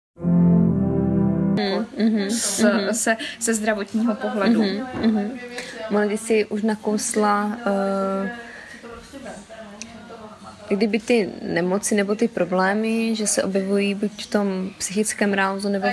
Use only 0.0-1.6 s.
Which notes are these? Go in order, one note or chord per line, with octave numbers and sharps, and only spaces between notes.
F1 F2 C3 F3 A3
E3 G3
C3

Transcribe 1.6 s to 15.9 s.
jako mm-hmm. S, mm-hmm. Se, se zdravotního pohledu. Mm-hmm. Mohli si už nakousla uh kdyby ty nemoci nebo ty problémy, že se objevují buď v tom psychickém rázu nebo